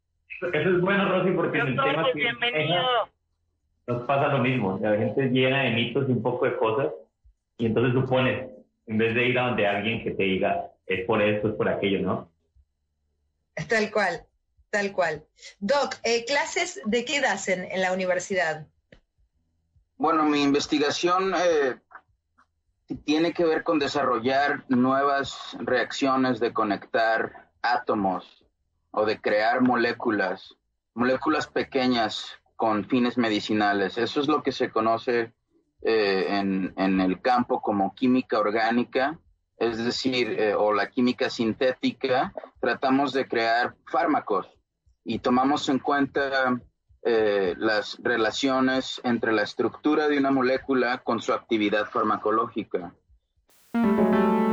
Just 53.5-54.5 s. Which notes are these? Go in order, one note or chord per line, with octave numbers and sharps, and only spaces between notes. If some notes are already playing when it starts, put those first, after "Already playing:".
A#3
G3 A3
F#3 G#3
G3 A3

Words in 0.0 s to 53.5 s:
Eso es bueno, Rosy, porque el tema pues, bienvenido nos pasa lo mismo. La gente llena de mitos y un poco de cosas y entonces supones, en vez de ir a donde alguien que te diga, es por esto, es por aquello, ¿no? Tal cual, tal cual. Doc, eh, ¿clases de qué das en, la universidad? Bueno, mi investigación eh, tiene que ver con desarrollar nuevas reacciones de conectar átomos o de crear moléculas, moléculas pequeñas con fines medicinales. Eso es lo que se conoce eh, en, en, el campo como química orgánica, es decir, eh, o la química sintética. Tratamos de crear fármacos y tomamos en cuenta eh, las relaciones entre la estructura de una molécula con su actividad farmacológica.